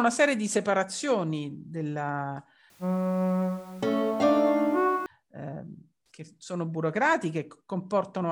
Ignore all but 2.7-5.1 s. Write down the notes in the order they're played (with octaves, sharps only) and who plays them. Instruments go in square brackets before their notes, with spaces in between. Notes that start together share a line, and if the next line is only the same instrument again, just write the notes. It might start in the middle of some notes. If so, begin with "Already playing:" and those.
[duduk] F#3
[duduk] A3 [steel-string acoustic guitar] C#4 A4
[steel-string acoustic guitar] D4 D#4 F5
[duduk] F#4